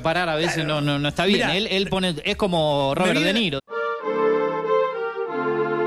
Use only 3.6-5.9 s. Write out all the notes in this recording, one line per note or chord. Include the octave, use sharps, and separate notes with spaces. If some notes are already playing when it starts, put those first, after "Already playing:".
A#4 D5
E3 G3 A#3 D4 A4 C5
A4 C5
G4 A#4
D3 A3 C4 F4 A4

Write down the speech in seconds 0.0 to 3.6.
parar, a veces no, no, no está bien. Mirá, él, él pone, es como Robert viene, De Niro.